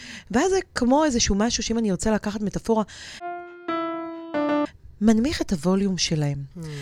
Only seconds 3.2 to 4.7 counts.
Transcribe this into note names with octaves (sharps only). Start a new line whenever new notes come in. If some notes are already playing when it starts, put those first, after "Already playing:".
Already playing: F4
E4
D4
D4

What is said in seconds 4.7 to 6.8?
מנמיך את הווליום שלהם. Mm.